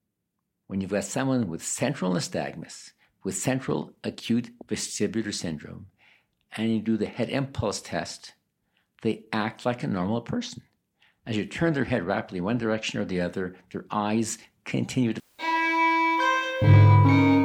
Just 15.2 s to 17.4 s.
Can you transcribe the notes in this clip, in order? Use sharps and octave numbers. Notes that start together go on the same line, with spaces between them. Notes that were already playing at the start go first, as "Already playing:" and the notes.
E4
C5 C6 G6
G#2 D3 E4 B4
C#4 D#4 A#4 C#7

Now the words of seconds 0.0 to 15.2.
When you've got someone with central nystagmus, with central acute vestibular syndrome, and you do the head impulse test, they act like a normal person. As you turn their head rapidly one direction or the other, their eyes continue to